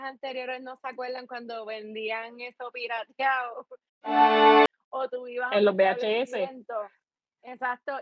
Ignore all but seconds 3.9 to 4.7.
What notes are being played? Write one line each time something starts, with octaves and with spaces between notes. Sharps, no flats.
A3 D4 A4 F#5 A5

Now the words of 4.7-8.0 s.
o tú ibas en los VHS. Exacto,